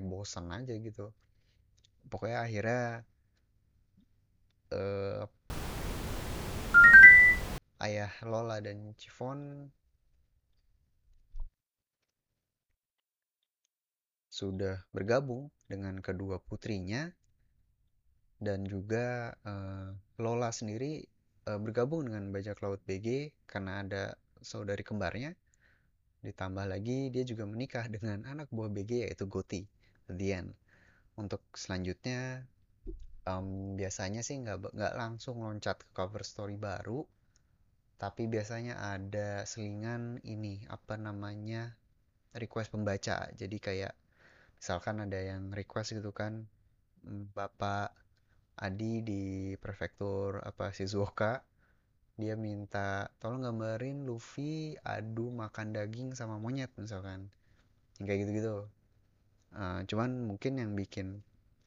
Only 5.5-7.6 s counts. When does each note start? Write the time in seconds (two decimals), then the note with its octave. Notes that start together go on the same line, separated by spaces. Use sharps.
6.74 F6
6.84 A#6
6.93 G6
7.03 B6